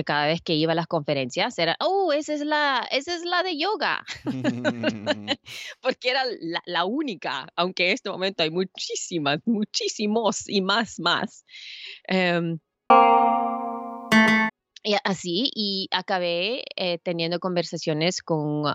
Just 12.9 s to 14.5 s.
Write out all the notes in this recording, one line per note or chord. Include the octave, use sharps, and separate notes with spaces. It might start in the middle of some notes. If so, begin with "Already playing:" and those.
Already playing: A#3 C4
A3
A3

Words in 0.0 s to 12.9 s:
cada vez que iba a las conferencias era, oh, esa es la, esa es la de yoga, porque era la, la única, aunque en este momento hay muchísimas, muchísimos y más, más. Em,